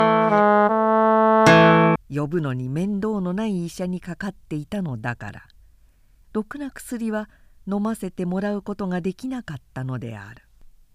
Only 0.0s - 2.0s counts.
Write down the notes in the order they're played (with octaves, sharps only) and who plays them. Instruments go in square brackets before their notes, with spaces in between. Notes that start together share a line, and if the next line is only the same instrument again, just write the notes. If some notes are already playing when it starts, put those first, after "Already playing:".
Already playing: [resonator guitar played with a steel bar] E3 [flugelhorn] A3
[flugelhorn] G#3
A3
[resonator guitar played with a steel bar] E3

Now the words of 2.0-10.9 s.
呼ぶのに面倒のない医者にかかっていたのだからろくな薬は飲ませてもらうことができなかったのである。